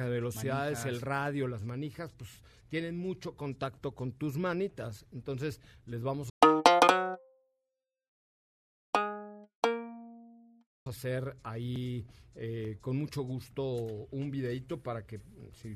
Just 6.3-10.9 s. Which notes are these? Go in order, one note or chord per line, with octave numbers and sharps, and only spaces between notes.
D#3
F3
F3
F#3
G#3
A#3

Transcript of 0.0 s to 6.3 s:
de velocidades, manijas. el radio, las manijas, pues tienen mucho contacto con tus manitas. Entonces les vamos